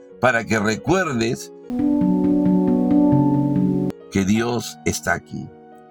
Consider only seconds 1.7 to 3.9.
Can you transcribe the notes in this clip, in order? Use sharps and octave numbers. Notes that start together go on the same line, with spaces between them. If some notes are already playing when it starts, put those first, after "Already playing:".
Already playing: B3
D4
F#3
D4
F#3
B3
D4
C#3
C#3
F#3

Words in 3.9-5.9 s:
que Dios está aquí,